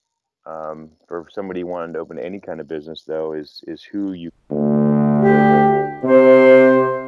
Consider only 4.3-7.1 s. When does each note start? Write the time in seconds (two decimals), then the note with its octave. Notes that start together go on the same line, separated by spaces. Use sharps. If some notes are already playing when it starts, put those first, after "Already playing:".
4.51 D2
5.18 G4
6.04 C3 C5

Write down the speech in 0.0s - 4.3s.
um, for somebody wanting to open any kind of business, though, is is who you